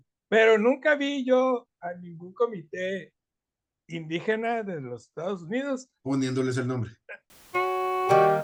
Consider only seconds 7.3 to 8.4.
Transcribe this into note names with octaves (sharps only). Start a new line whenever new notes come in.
C#4 F#4
D#3 G3 A#3 G4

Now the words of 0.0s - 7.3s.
Pero nunca vi yo a ningún comité indígena de los Estados Unidos poniéndoles el nombre.